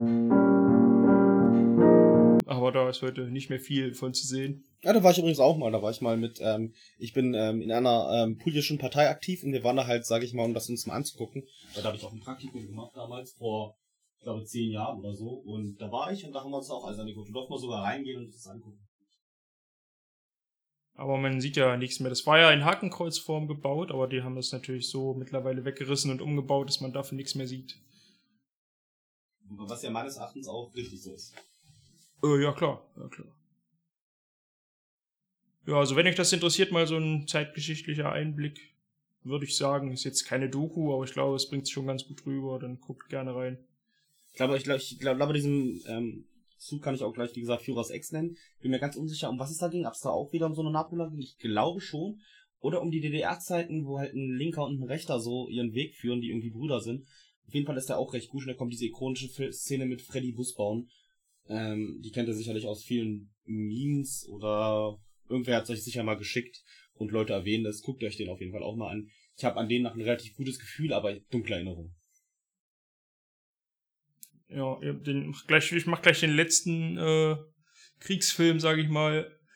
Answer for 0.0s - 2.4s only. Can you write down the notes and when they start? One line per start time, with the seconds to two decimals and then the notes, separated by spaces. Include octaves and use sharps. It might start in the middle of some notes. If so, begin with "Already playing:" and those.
Already playing: A#2
0.30 G3 C#4
0.68 A#2
1.03 G3 C#4
1.40 A#2
1.77 F3 A#3 D#4 G#4
2.14 A#2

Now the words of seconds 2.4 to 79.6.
Aber da ist heute nicht mehr viel von zu sehen. Ja, da war ich übrigens auch mal. Da war ich mal mit, ähm, ich bin ähm, in einer ähm, politischen Partei aktiv und wir waren da halt, sage ich mal, um das uns mal anzugucken. Da habe ich auch ein Praktikum gemacht damals, vor, ich glaube, zehn Jahren oder so. Und da war ich und da haben wir uns auch alles angeguckt. Wir durften mal sogar reingehen und uns das angucken. Aber man sieht ja nichts mehr. Das war ja in Hakenkreuzform gebaut, aber die haben das natürlich so mittlerweile weggerissen und umgebaut, dass man dafür nichts mehr sieht. Was ja meines Erachtens auch richtig so ist. Äh, ja, klar, ja, klar. Ja, also wenn euch das interessiert, mal so ein zeitgeschichtlicher Einblick, würde ich sagen, ist jetzt keine Doku, aber ich glaube, es bringt es schon ganz gut rüber, dann guckt gerne rein. Ich glaube, ich glaube, ich glaube, diesen ähm, Zug kann ich auch gleich, wie gesagt, Führers Ex nennen. Bin mir ganz unsicher, um was es da ging. Ob es da auch wieder um so eine Napola ging? Ich glaube schon. Oder um die DDR-Zeiten, wo halt ein Linker und ein Rechter so ihren Weg führen, die irgendwie Brüder sind. Auf jeden Fall ist der auch recht gut und da kommt diese ikonische Szene mit Freddy Busbauen. Ähm, die kennt ihr sicherlich aus vielen Memes oder irgendwer hat es euch sicher mal geschickt und Leute erwähnen das. Guckt euch den auf jeden Fall auch mal an. Ich habe an den noch ein relativ gutes Gefühl, aber dunkle Erinnerung. Ja, den, gleich, ich mach gleich den letzten äh, Kriegsfilm, sage ich mal.